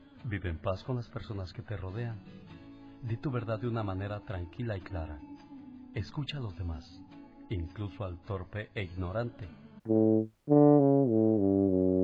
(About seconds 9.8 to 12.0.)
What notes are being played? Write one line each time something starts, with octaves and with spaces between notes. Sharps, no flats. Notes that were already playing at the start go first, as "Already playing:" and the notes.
A2
D3
C#3
A2
G2
F#2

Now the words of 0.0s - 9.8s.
Vive en paz con las personas que te rodean. Di tu verdad de una manera tranquila y clara. Escucha a los demás, incluso al torpe e ignorante.